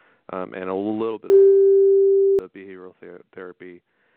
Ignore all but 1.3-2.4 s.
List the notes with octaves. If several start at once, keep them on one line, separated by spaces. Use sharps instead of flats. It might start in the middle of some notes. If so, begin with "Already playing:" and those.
Already playing: G4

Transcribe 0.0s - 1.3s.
um, and a little bit